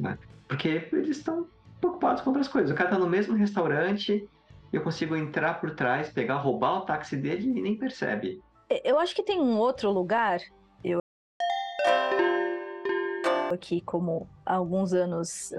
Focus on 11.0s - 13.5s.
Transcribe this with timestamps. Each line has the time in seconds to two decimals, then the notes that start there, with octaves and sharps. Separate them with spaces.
11.40 F5
11.50 G5
11.79 D5
11.84 C3 G3 C4 F5
12.11 G4
12.19 F4
12.85 G4
12.89 F4
13.24 C3 F3 D4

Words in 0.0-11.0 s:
né? Porque eles estão ocupados com outras coisas. O cara tá no mesmo restaurante eu consigo entrar por trás, pegar, roubar o táxi dele e nem percebe. Eu acho que tem um outro lugar, eu